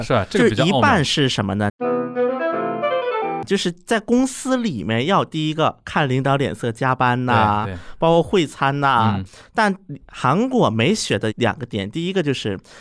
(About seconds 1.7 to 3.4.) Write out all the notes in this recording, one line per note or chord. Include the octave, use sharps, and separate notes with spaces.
C3 E3 B3
B3
C4
E4
C3 E3 A3 F4
D5
C5
B4
A4
E3 B3 G4